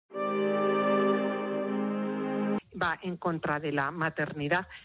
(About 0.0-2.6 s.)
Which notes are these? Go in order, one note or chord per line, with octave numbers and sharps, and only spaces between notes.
D#3 G#3 C4 G4 D5
D#3 G#3 C4